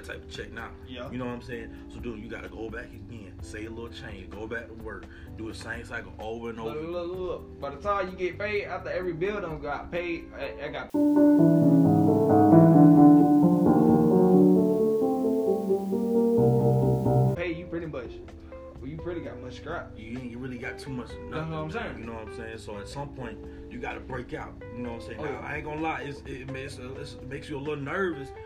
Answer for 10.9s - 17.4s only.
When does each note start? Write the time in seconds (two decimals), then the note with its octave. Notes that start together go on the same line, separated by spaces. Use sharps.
10.94 D4
11.16 D4
11.39 E3
11.61 C#3
11.85 G#2
12.08 A3
12.29 G#2
12.52 E3
12.74 D3
12.97 D3
13.20 D3
13.43 F3
13.66 D#2
13.88 D#2
14.10 F#3
14.34 D3
14.56 A3
14.79 A3
15.01 C4
15.24 A3
15.46 G3
15.69 G3
15.92 A#3
16.14 A#3
16.37 C2
16.60 C2
16.83 C2
17.05 C2